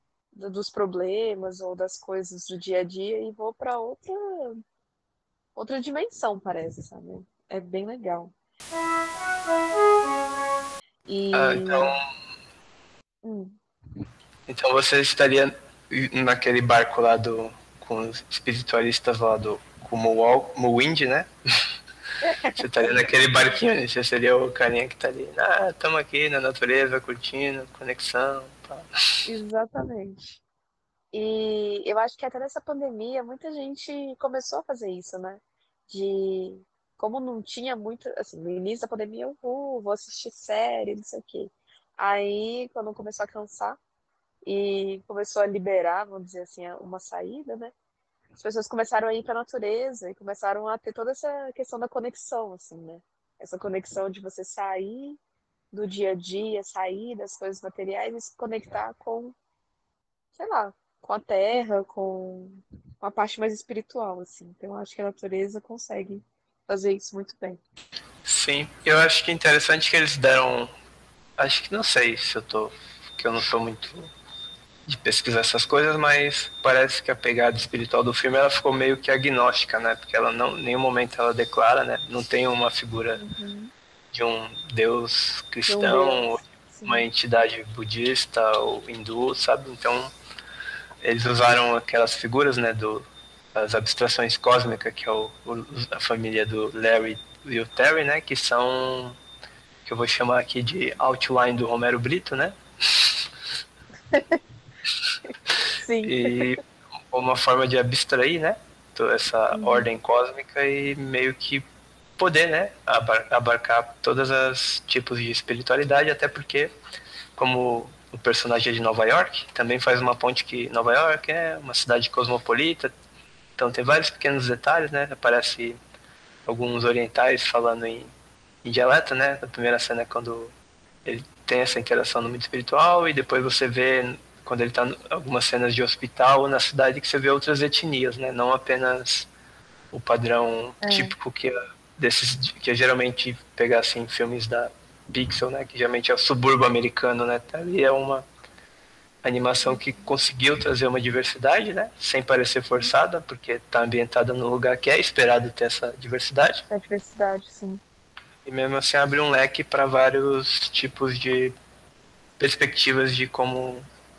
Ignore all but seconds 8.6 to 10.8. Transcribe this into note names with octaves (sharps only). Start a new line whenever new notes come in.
E4 E5
F#4 F#5
E4 E5
G#4
C#4 C#5
C#4 C#5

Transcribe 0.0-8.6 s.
dos problemas ou das coisas do dia a dia e vou para outra outra dimensão, parece, sabe? É bem legal.